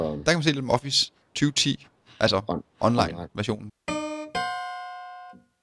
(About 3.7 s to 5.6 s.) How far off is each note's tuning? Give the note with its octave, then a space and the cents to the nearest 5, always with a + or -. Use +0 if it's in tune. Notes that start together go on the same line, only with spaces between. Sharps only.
D#4 -30 D5 +35
C5 +0 F#5 -40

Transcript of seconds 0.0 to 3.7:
Der kan man se lidt om Office 2010. Altså On- online online.